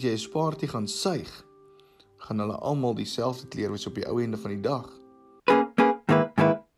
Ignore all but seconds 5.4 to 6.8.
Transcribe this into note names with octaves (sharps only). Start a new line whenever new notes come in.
A#3 C#4 G#4 B4
A#3 C#4 G#4 B4
G#2 D#3 A#3 E4 B4
G#2 D#3 A#3 E4 B4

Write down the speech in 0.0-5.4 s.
as jy 'n Smartie gaan suig, gaan hulle almal dieselfde kleur wees op die ou einde van die dag?